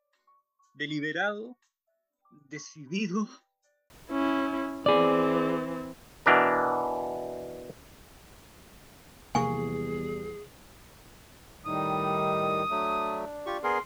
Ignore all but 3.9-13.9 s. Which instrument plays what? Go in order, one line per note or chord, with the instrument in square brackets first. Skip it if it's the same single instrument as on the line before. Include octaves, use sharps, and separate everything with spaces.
[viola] C#4 E4
[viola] E3 C4 [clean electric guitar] G#4 D5
[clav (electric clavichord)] B2 E3 D4 A#4
[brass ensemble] E2 G3 [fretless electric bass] C3 F3 A#3 [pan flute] G#4 [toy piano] G#5 C#6
[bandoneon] A2 [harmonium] D#3 G3 D#4 [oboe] D#6
[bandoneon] F#3 A3 [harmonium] D4
[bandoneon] F4 G4 C#6
[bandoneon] B3 G#4 A#4 [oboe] C6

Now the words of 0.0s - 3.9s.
deliberado, decidido